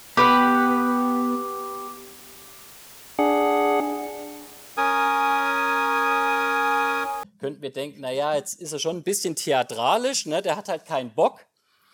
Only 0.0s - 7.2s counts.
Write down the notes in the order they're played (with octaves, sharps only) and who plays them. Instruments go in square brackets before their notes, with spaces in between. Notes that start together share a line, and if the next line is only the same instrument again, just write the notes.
[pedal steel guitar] B3 [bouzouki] G4 B4 F#5 [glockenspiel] D6
[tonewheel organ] D4 G#4 F#5
[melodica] C#4 A#4 G#5 D#6